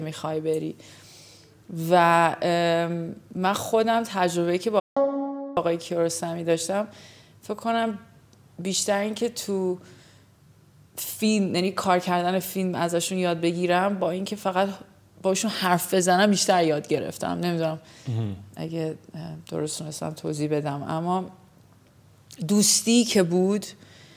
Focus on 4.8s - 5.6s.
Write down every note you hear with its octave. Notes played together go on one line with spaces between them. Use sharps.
C#4